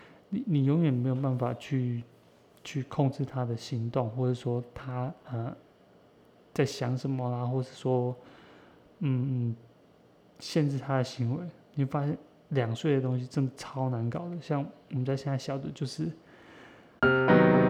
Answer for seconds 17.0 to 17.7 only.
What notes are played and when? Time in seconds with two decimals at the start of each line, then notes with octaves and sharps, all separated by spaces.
17.03 C3 F6
17.28 D#3 F#3 B3 D#4
17.54 C3